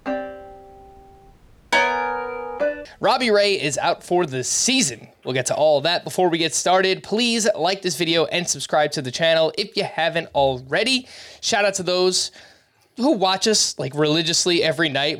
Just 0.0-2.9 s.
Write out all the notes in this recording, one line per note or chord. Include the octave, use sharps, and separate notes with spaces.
C4 G4 D5
B3 A#4 C#5 E5 G#5 B5
D4 B4 D5